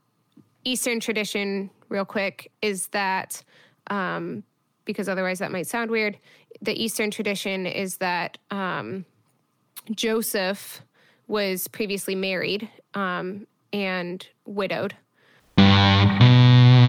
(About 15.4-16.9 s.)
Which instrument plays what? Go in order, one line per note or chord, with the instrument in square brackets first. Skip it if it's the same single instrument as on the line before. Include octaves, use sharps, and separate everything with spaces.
[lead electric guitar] G2
B2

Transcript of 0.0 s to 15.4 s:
Eastern tradition, real quick, is that, um, because otherwise that might sound weird, the Eastern tradition is that um, Joseph was previously married um, and widowed,